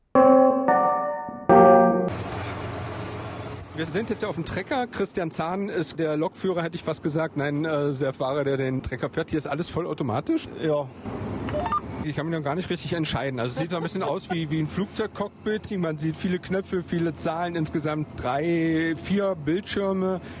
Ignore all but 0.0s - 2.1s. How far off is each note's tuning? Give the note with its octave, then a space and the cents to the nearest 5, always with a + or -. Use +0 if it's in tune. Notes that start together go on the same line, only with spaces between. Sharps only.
C4 +0 C#5 +25
D5 +0 F#5 +0 A#5 -30
F#3 -35 A#3 +0 G4 +0